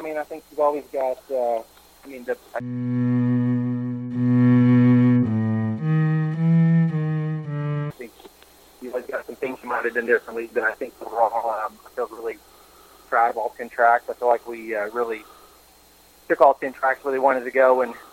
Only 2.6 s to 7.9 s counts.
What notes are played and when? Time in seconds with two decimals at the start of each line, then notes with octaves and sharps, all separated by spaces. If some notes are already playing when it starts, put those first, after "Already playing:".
Already playing: B2
4.16 B2
5.26 A2
5.82 D#3
6.38 E3
6.93 D#3
7.49 D3